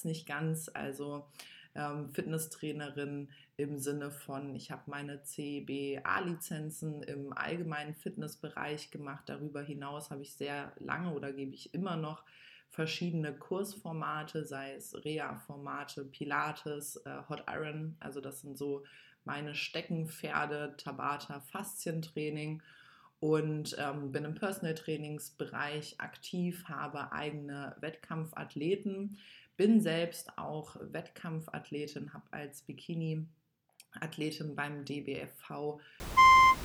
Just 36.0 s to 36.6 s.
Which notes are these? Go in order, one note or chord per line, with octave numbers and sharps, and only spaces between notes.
C6